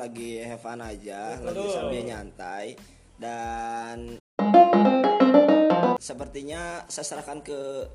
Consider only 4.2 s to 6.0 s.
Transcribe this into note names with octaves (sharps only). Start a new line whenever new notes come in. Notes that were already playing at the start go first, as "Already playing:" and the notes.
G#3
F4
G#3
C4
G#4
C4
D4
D#4
F3
B3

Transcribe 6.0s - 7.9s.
sepertinya saya serahkan ke